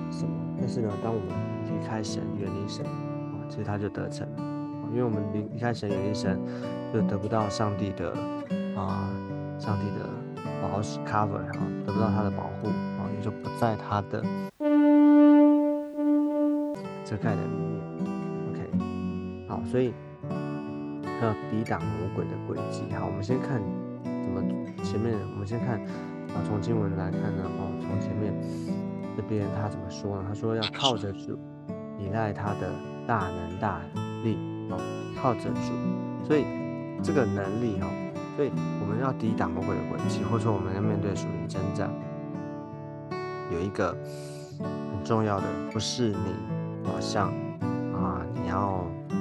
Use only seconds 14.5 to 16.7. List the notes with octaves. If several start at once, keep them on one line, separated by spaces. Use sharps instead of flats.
D4
D4
D4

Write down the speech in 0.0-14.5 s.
什么，但是呢，当我们离开神、远离神，啊，其实他就得逞了，因为我们离离开神、远离神，就得不到上帝的啊，上帝的 保 cover 啊，得不到他的保护啊，也就不在他的